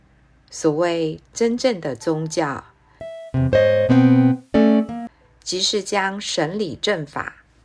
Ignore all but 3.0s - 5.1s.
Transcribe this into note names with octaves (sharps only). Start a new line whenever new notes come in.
E5
E2 C3
G#2 C5 C#5 D#5
B2 B3 C4 D5 G5
A3 C#4 A4 D5
A#3